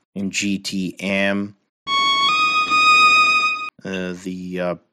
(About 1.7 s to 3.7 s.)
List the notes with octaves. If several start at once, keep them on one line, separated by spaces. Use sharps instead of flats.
C#6
D#6
D#6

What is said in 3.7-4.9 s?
uh, the uh,